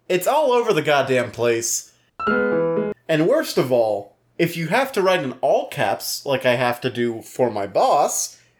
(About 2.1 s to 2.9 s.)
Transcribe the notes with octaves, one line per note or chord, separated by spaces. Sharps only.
E6
G#3 B3 F6
E3
G#3